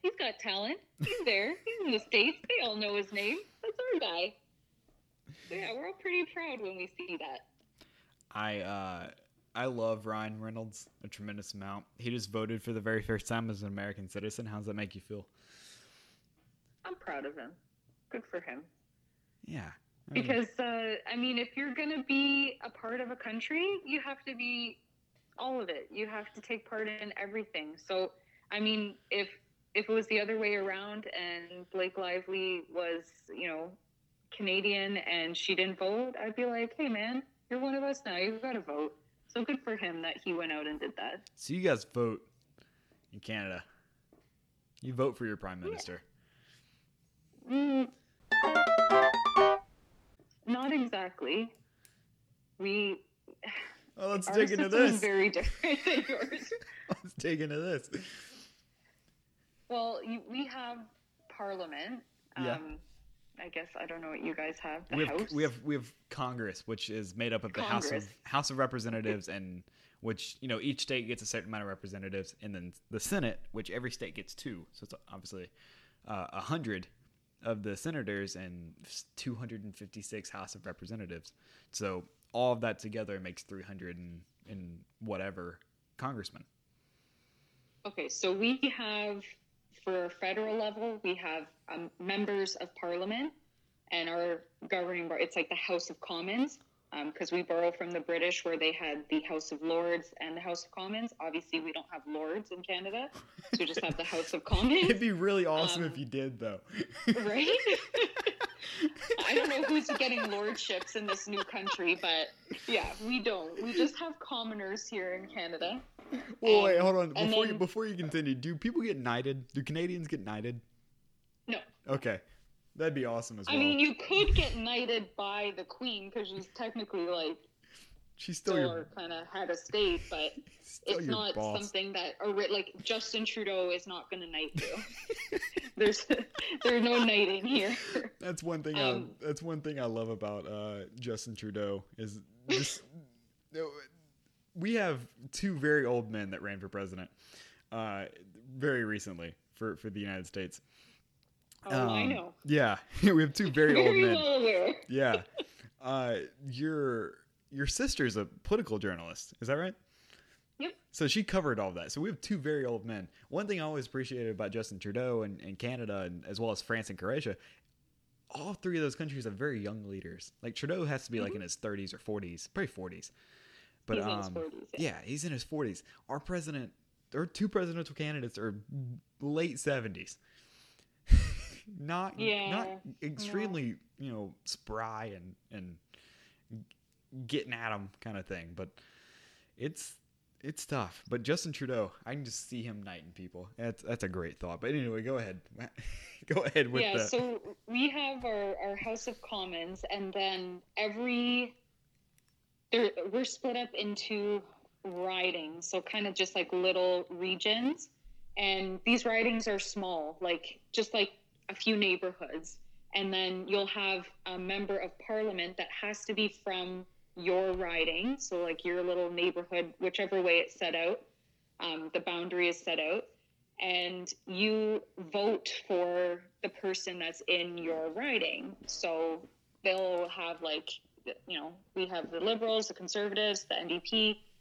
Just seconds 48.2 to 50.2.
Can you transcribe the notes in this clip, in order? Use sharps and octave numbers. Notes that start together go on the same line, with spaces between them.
A5
D#4 G#4 C#5 A#5
F5
E5
E5
E4 G4 C5 E5
A5
A#5
D6
G4 B4 D#5 C#6